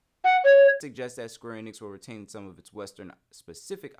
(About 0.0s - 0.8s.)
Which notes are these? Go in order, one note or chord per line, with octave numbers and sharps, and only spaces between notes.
F#5
C#5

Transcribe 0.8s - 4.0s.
suggests that Square Enix will retain some of its Western specific